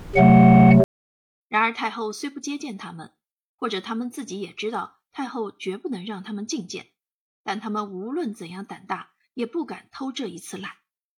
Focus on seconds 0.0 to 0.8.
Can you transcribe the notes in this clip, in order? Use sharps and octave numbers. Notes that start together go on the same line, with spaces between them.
C3 F#3 A3 F#5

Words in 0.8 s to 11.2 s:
然而太后虽不接见他们，或者他们自己也知道太后绝不能让他们觐见，但他们无论怎样胆大，也不敢偷这一次懒。